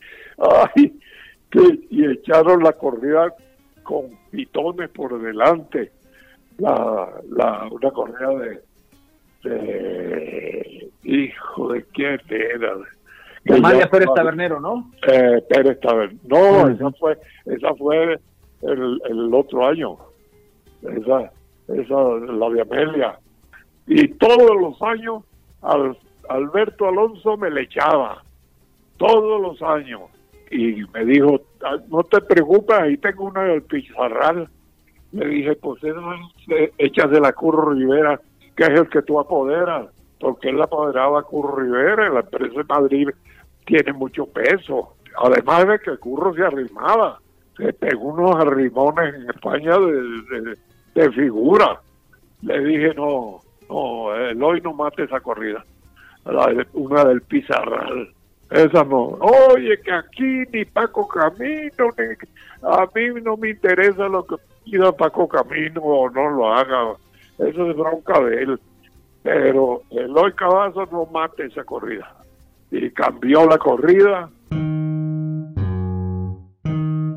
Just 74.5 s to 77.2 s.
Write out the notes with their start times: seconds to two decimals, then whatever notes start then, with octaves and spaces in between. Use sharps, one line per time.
74.51 D#3
75.57 F#2
76.65 D#3